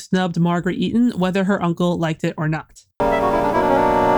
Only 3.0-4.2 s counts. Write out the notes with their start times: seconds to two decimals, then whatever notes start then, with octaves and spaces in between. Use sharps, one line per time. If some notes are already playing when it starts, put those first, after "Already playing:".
Already playing: C#3 G3 A#3
3.11 E5
3.22 F#4
3.32 E4
3.43 D4
3.53 B2 F#3 A#3 E4
3.61 D4
3.69 C#4
3.76 D4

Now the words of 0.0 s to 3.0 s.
snubbed Margaret Eaton whether her uncle liked it or not.